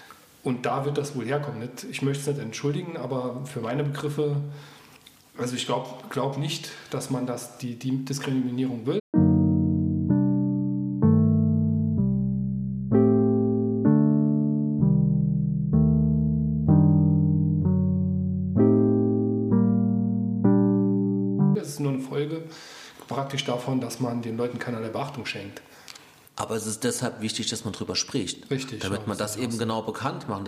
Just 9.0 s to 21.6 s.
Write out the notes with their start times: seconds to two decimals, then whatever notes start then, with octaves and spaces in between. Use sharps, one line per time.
9.14 F#2 D3 F#3 A#3 D#4
10.08 C3 G3 D4
11.02 G2 D#3 A3
11.97 C2 C3 G3
12.91 A2 A3 C4 G4
13.85 D3 A3 D4
14.79 C2 C3 D#3 G3
15.73 D#2 D#3 A3
16.67 F#2 D#3 G3 D4
17.61 F#2 D3 F#3
18.56 A2 A3 C4 D#4 G4
19.50 A2 G3 A#3
20.44 A#2 G3 D4 G4
21.39 D3 G3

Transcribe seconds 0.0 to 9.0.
Und da wird das wohl herkommen. Ich möchte es nicht entschuldigen, aber für meine Begriffe also ich glaube glaub nicht, dass man das, die, die Diskriminierung will.